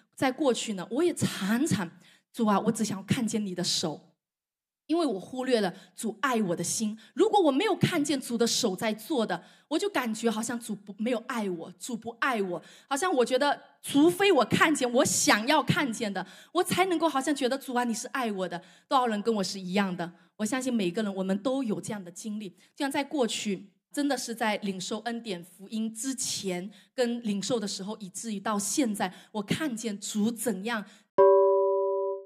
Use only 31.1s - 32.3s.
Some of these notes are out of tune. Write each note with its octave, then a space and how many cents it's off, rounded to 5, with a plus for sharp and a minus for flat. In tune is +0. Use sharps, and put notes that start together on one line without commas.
G4 +0 D5 -45 B5 +0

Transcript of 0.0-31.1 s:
在过去呢，我也常常。主啊，我只想看见你的手，因为我忽略了主爱我的心。如果我没有看见主的手在做的，我就感觉好像主不没有爱我，主不爱我。好像我觉得，除非我看见我想要看见的，我才能够好像觉得主啊，你是爱我的。多少人跟我是一样的？我相信每个人我们都有这样的经历。就像在过去，真的是在领受恩典福音之前跟领受的时候，以至于到现在，我看见主怎样。